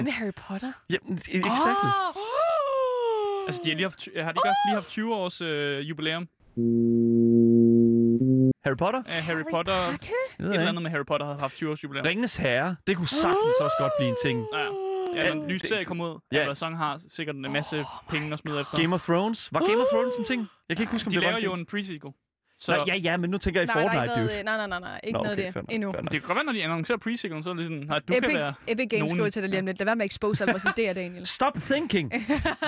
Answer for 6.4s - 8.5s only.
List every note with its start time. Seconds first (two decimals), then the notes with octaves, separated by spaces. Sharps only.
6.58 A#2
8.20 C3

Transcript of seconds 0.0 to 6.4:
med Harry Potter? Ja, exactly. Oh! altså, de har, lige haft, har de ikke også lige haft 20 års øh, jubilæum?